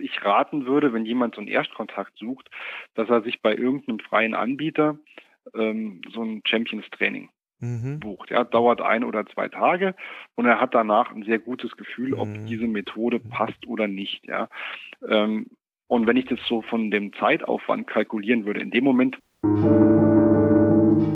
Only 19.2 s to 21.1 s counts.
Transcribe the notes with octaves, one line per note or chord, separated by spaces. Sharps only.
G#2
E3 A3 D4
G#2
E3 A3 D4
G#2
E3 A3 D4
G#2
E3 A3 D4
D#3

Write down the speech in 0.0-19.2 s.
ich raten würde, wenn jemand so einen Erstkontakt sucht, dass er sich bei irgendeinem freien Anbieter ähm, so ein Champions Training mhm. bucht. Ja, dauert ein oder zwei Tage und er hat danach ein sehr gutes Gefühl, ob mhm. diese Methode passt oder nicht. Ja. Ähm, und wenn ich das so von dem Zeitaufwand kalkulieren würde, in dem Moment,